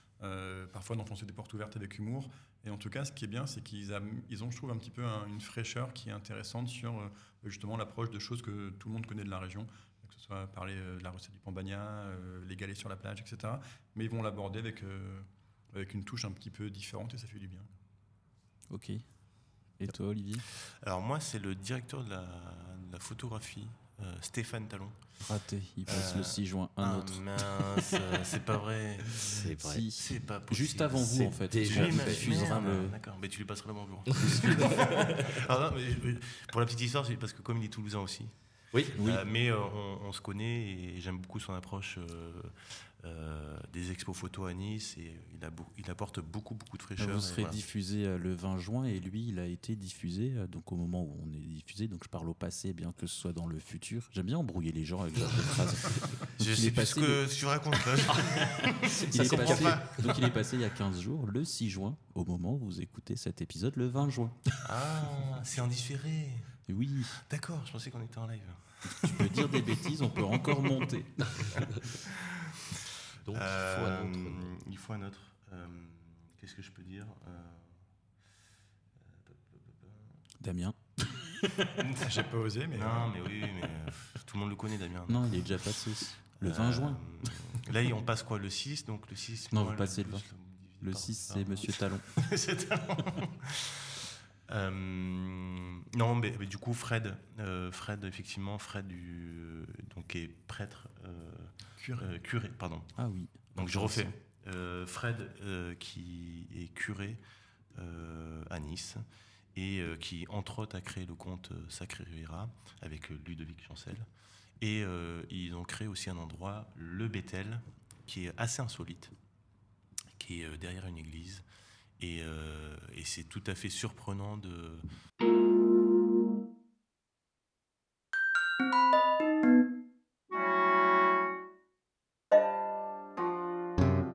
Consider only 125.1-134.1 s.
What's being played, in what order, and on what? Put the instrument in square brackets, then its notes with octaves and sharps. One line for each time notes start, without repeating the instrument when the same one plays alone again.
[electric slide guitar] G#3 E4 A#5 [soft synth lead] A#3 [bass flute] F4
[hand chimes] G6
F6
C4
B5
D#5
D#4
B3
[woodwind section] F#3 G3 A3 C#4 E4 F#4
[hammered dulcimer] G3 D4 A5 [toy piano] C5 D#5 F5
[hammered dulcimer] F3 F4 F#4
[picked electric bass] F#2 C3